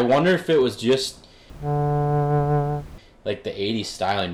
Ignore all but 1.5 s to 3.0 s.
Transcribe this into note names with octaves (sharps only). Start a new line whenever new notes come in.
D3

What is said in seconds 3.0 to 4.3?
like the 80s styling